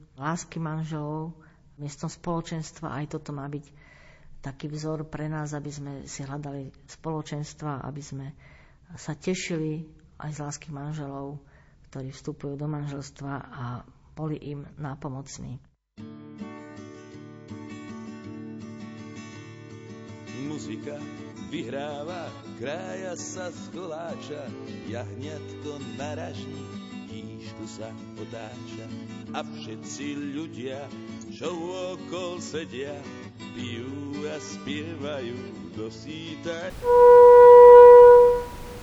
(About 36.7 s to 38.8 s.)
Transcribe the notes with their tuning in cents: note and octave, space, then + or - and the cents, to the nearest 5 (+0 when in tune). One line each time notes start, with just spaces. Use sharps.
B4 -25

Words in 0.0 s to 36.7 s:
lásky manželov, miestom spoločenstva. Aj toto má byť taký vzor pre nás, aby sme si hľadali spoločenstva, aby sme sa tešili aj z lásky manželov, ktorí vstupujú do manželstva a boli im nápomocní. Muzika vyhráva, krája sa skoláča, jahňatko naražní, tíšku sa otáča. A všetci ľudia, čo okol sedia, pijú a spievajú, do síta